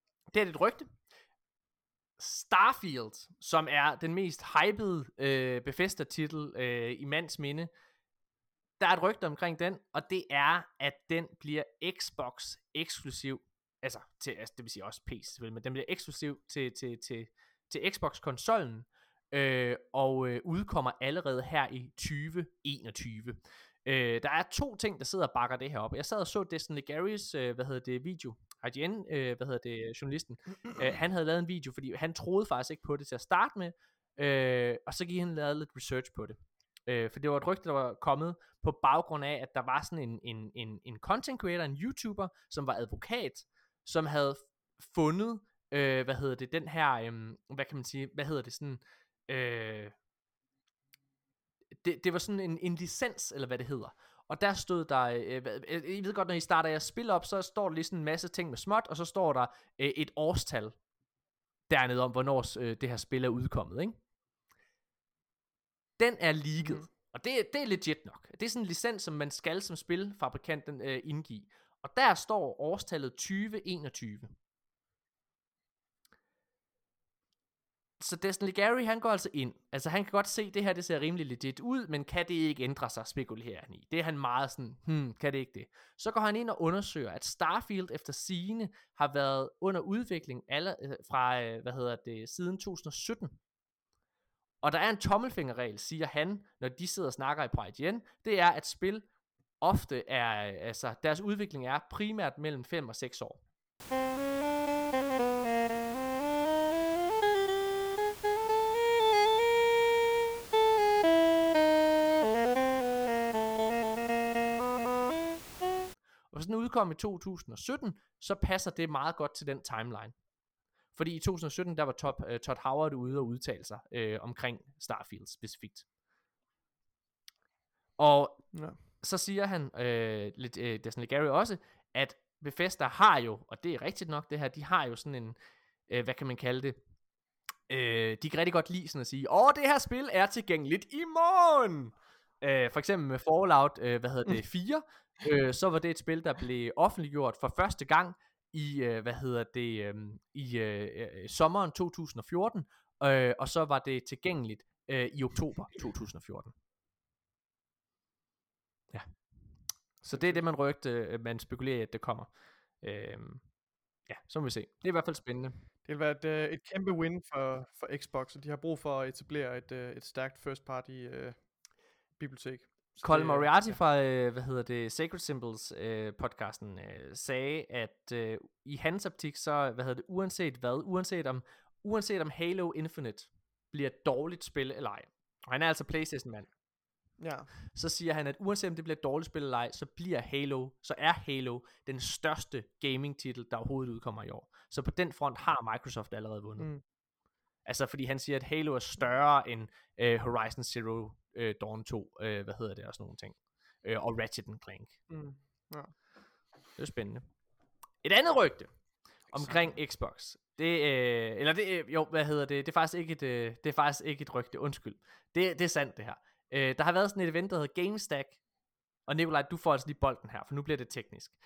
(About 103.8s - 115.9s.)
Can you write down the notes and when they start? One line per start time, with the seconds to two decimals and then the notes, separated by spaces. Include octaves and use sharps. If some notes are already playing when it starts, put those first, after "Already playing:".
103.91 C4
104.17 C#4
104.42 D4
104.67 D4
104.93 C4
105.01 C#4
105.10 C4
105.19 B3
105.44 A#3
105.69 A#3
105.94 C4
106.20 D4
106.45 D#4
106.71 E4
106.96 F4
107.10 A4
107.22 G#4
107.35 G4
107.47 G4
107.98 G#4
108.24 G#4
108.37 A4
108.49 A4
108.74 A#4
109.00 A4
109.13 G#4
109.26 A4
109.39 A#4
110.53 A4
110.78 G#4
111.03 E4
111.54 D#4
112.23 A3
112.35 A#3
112.45 B3
112.55 C4
112.81 B3
113.07 A#3
113.33 A3
113.58 A3
113.70 A#3
113.83 A3
113.96 A#3
114.08 A#3
114.35 A#3
114.59 B3
114.78 A#3
114.85 B3
115.10 E4
115.61 F#4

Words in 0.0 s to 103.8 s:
det er et rygte. Starfield, som er den mest hypede øh, Bethesda-titel øh, i mands minde, der er et rygte omkring den, og det er, at den bliver Xbox eksklusiv, altså, til, altså det vil sige også PC selvfølgelig, men den bliver eksklusiv til, til, til, til Xbox-konsollen, øh, og øh, udkommer allerede her i 2021. Øh, der er to ting, der sidder og bakker det her op. Jeg sad og så Destiny Garys, øh, hvad hedder det, video, IGN, øh, hvad hedder det, journalisten, øh, han havde lavet en video, fordi han troede faktisk ikke på det til at starte med, øh, og så gik han og lavede lidt research på det. Øh, for det var et rygte, der var kommet på baggrund af, at der var sådan en, en, en, en content creator, en YouTuber, som var advokat, som havde fundet, øh, hvad hedder det, den her, øh, hvad kan man sige, hvad hedder det, sådan, øh, det, det var sådan en, en licens, eller hvad det hedder. Og der stod der, øh, øh, I ved godt, når I starter jeres spil op, så står der lige sådan en masse ting med småt, og så står der øh, et årstal dernede om, hvornår øh, det her spil er udkommet, ikke? Den er leaget. Mm. Og det, det er legit nok. Det er sådan en licens, som man skal som spilfabrikant øh, indgive. Og der står årstallet 2021. Så Destin Gary, han går altså ind. Altså han kan godt se, at det her det ser rimelig legit ud, men kan det ikke ændre sig, spekulerer han i. Det er han meget sådan, hmm, kan det ikke det? Så går han ind og undersøger, at Starfield efter sine har været under udvikling alle, øh, fra, øh, hvad hedder det, siden 2017. Og der er en tommelfingerregel, siger han, når de sidder og snakker i på IGN, det er, at spil ofte er, altså deres udvikling er primært mellem 5 og 6 år.